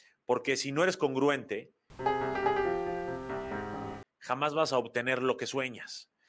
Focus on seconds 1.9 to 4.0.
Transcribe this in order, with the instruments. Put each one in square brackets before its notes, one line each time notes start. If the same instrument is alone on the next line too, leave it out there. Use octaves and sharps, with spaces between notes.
[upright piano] C3
G#4
C2
G4
C2 G#4
G4
F3
F3
C3
C2
G#2
A1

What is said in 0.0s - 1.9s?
porque si no eres congruente,